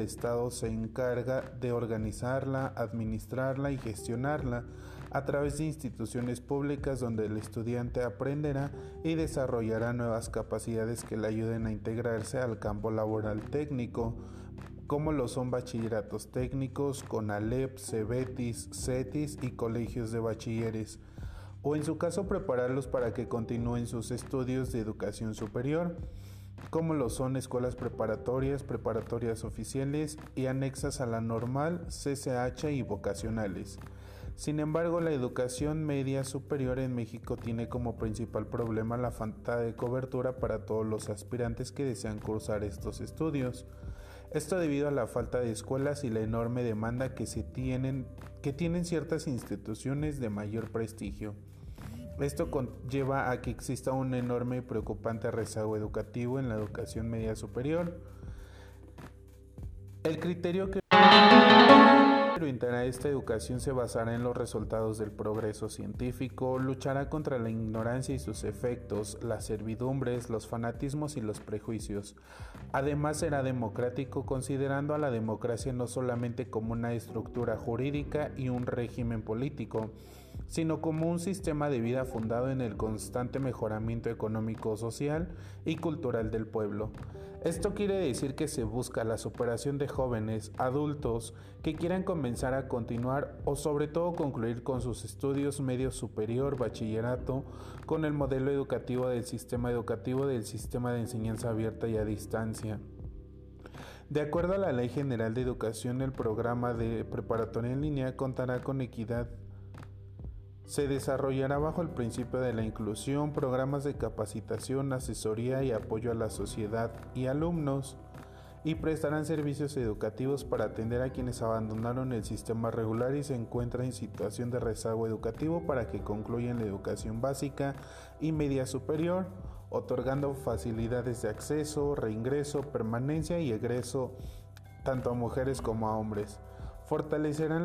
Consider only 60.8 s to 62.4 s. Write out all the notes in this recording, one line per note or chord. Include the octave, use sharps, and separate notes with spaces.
F#3 G#3
G3
G#3 A3
A3 B3
G#3 A3
A#3
A3 C#4